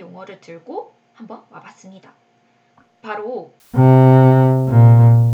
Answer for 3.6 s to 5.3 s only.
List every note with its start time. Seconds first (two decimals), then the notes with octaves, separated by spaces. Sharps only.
3.76 C3
4.69 A#2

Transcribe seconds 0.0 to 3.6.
용어를 들고 한번 와봤습니다. 바로